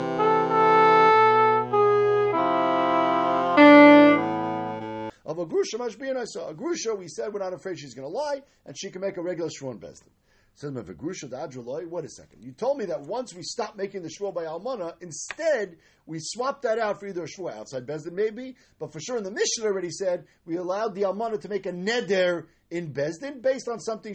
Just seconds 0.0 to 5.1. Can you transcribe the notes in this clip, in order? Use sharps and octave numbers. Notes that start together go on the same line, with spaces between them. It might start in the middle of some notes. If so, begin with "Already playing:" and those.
Already playing: C3 E3
A4
A4
B2
G#4
C3 F3 E4
A2 E3 D4
B3
A2